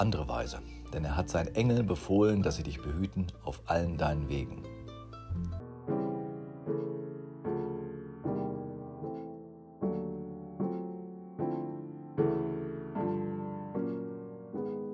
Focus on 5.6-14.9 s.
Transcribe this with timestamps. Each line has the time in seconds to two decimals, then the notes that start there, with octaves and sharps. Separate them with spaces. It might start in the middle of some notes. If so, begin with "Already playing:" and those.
Already playing: E2 B2 A#3
5.87 C#3 E3 G3 C4
6.66 C#3 E3 A3
7.44 D2 C#3 F3
8.23 E2 C3 D#3 G3 A#3
9.02 E3 A3 C4
9.81 D#2 D3 F#3 A3 D4
10.60 F#3 A3 C4 F4
11.39 D3 F3 A3 C4 E4
12.17 D2 C#3 E3 A3
12.95 G2 D3 F3
13.75 A#2 F#3 A#3 C#4
14.53 G#2 D#3 G#3 B3